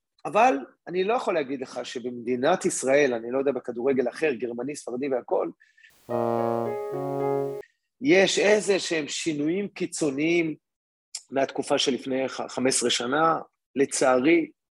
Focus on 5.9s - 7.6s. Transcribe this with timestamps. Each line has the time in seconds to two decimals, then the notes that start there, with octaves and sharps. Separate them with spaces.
6.10 A#2 D#5
6.38 C#5
6.66 G#4
6.93 C#3 F#4
7.20 G#4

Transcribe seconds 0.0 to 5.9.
אבל אני לא יכול להגיד לך שבמדינת ישראל, אני לא יודע בכדורגל אחר, גרמני, ספרדי והכול,